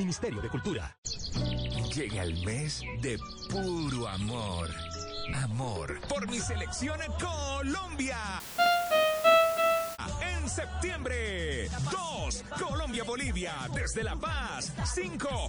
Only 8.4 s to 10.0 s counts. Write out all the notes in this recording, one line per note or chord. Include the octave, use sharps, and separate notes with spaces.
F5
D#5
E5
E5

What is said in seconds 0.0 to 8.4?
Ministerio de Cultura. Llega el mes de puro amor. Amor por mi selección Colombia